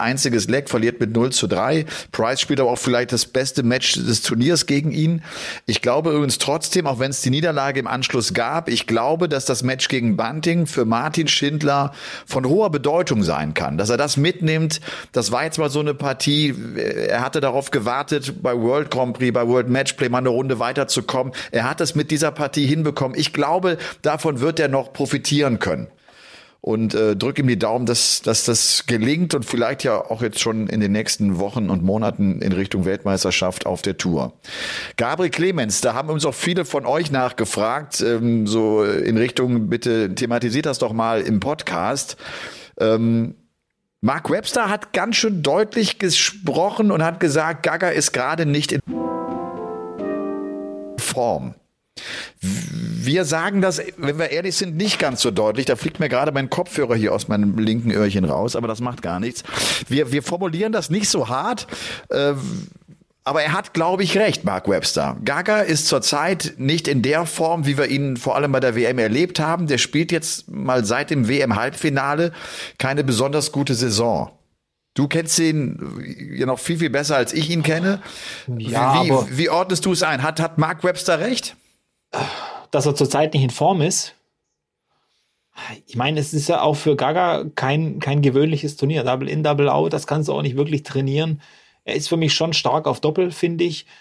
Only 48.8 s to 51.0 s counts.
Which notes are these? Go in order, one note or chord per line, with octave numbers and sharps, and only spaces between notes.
F#3 B3 C4 E4
C4 F4
A4
G#3 D4 F4 G4 D#5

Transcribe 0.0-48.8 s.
einziges Leck, verliert mit 0 zu 3. Price spielt aber auch vielleicht das beste Match des Turniers gegen ihn. Ich glaube übrigens trotzdem, auch wenn es die Niederlage im Anschluss gab, ich glaube, dass das Match gegen Bunting für Martin Schindler von hoher Bedeutung sein kann. Dass er das mitnimmt, das war jetzt mal so eine Partie, er hatte darauf gewartet bei World Prix, bei World Matchplay mal eine Runde weiterzukommen. Er hat es mit dieser Partie hinbekommen. Ich glaube, davon wird er noch profitieren können und äh, drück ihm die Daumen, dass, dass das gelingt und vielleicht ja auch jetzt schon in den nächsten Wochen und Monaten in Richtung Weltmeisterschaft auf der Tour. Gabriel Clemens, da haben uns auch viele von euch nachgefragt, ähm, so in Richtung, bitte thematisiert das doch mal im Podcast. Ähm, Mark Webster hat ganz schön deutlich gesprochen und hat gesagt, Gaga ist gerade nicht in